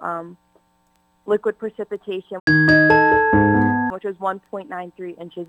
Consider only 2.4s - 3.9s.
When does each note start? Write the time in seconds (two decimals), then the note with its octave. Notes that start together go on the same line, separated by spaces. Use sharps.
2.47 D#3 G#6
2.68 D#4 G#6
2.90 A4 A5
3.12 A4
3.33 G#2
3.54 B3